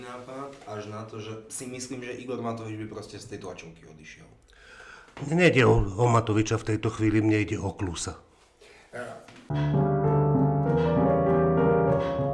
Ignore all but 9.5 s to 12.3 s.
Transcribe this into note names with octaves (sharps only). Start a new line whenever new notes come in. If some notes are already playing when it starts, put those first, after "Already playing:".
Already playing: D2
C#3 G3 C#4
D2 A4
C#3 G3 C#4
E2 A#4
D5
C#3 G3 C#4
C#5
E2 G4
C#3 G3 C#4 A#4
C#2 C#5
C#3